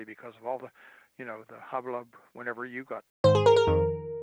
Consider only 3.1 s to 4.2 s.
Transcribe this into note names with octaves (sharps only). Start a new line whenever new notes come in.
G#2 D#3 C5
G#4
A#4
A#4
F2 D#3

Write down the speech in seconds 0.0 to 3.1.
because of all the, you know, the hubbub whenever you got